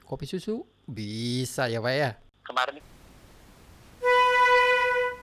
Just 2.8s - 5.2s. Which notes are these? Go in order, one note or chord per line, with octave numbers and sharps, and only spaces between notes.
B4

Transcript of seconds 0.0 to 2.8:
Kopi susu bisa ya Pak ya? kemarin